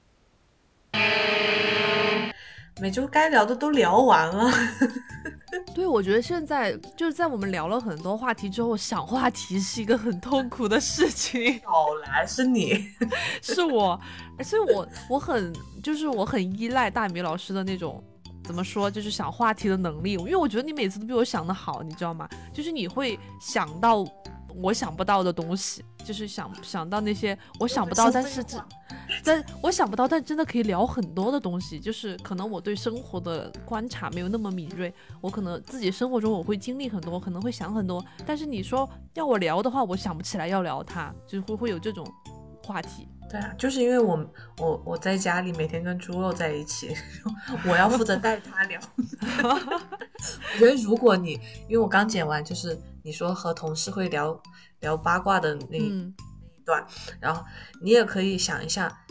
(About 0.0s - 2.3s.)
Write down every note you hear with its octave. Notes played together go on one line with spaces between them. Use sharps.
G#3 A3